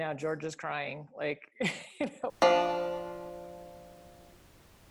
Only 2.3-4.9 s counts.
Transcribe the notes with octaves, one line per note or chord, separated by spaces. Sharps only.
F3 D4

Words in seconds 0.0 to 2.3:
now? George is crying. Like you know,